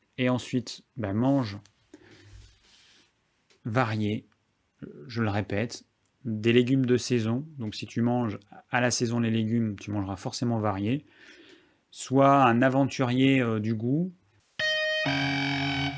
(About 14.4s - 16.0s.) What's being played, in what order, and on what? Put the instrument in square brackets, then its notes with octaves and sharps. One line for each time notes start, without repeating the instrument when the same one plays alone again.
[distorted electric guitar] D#5
[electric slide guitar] C#3 [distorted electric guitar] F#5 G5